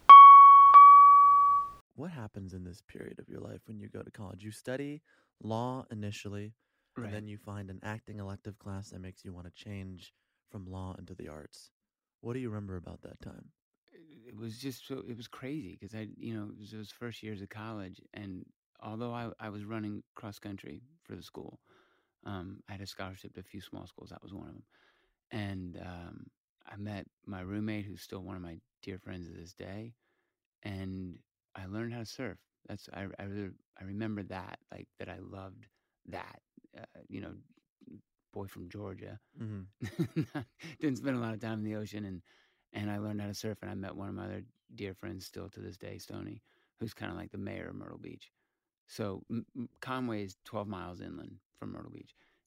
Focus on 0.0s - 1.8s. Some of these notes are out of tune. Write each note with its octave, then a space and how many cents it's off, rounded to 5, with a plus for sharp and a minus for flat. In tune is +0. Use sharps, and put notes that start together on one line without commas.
C#6 +15
C#6 +45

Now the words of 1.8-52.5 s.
What happens in this period of your life when you go to college? You study law initially, Right. and then you find an acting elective class that makes you want to change from law into the arts. What do you remember about that time? it it was just so it was crazy because I you know it was those first years of college and although I I was running cross country for the school, um, I had a scholarship to a few small schools. That was one of them, and um, I met my roommate who's still one of my dear friends to this day, and I learned how to surf. That's I I really I remember that like that I loved that uh, you know boy from Georgia hmm didn't spend a lot of time in the ocean and and I learned how to surf and I met one of my other dear friends still to this day, Stony, who's kind of like the mayor of Myrtle Beach. So Conway is 12 miles inland from Myrtle Beach.